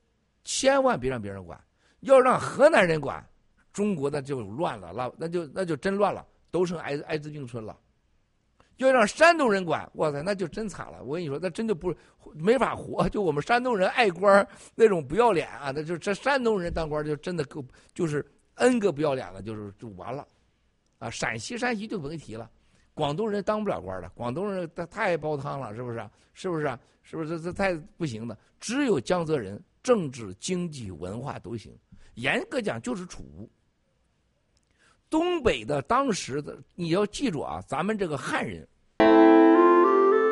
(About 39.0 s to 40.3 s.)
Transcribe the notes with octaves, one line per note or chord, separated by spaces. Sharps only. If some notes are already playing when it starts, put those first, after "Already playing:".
Already playing: A3 C4 E4
F4
G4
A4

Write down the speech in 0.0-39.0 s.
千万别让别人管。要让河南人管，中国那就乱了，那那就那就真乱了，都成艾艾滋病村了。要让山东人管，哇塞，那就真惨了。我跟你说，那真就不没法活。就我们山东人爱官那种不要脸啊，那就这山东人当官就真的够，就是 N 个不要脸了，就是就完了。啊，陕西山西就甭提了，广东人当不了官了，广东人他太爱煲汤了，是不是？是不是？是不是？这太不行的。只有江泽人，政治、经济、文化都行。严格讲就是楚。东北的当时的你要记住啊，咱们这个汉人，